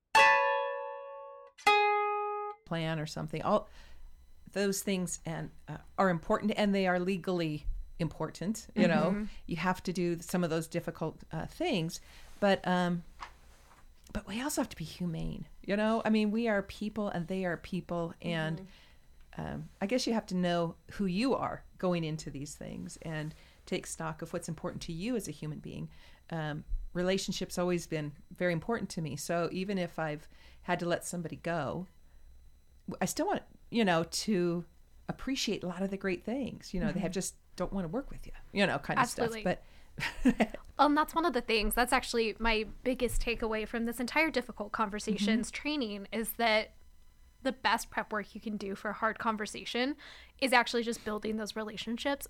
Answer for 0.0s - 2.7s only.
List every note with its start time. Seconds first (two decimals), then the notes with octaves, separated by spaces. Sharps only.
0.15 B4 C#5 A5
1.67 G#4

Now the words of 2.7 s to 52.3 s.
plan or something, all those things and uh, are important and they are legally important. You know, you have to do some of those difficult uh, things, but um, but we also have to be humane. You know, I mean, we are people and they are people, and um, I guess you have to know who you are going into these things and take stock of what's important to you as a human being. Um, relationships always been very important to me. So even if I've had to let somebody go, I still want you know to appreciate a lot of the great things. You know, they have just don't want to work with you. You know, kind of Absolutely. stuff. But Um, that's one of the things. That's actually my biggest takeaway from this entire difficult conversations Mm-hmm. training is that the best prep work you can do for a hard conversation is actually just building those relationships